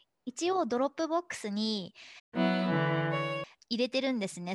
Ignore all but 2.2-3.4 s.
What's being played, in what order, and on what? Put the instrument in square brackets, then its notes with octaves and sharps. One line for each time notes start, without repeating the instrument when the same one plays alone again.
[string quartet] F#3 B3 E4
D3 E3
C#5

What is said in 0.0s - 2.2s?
一応 Dropbox に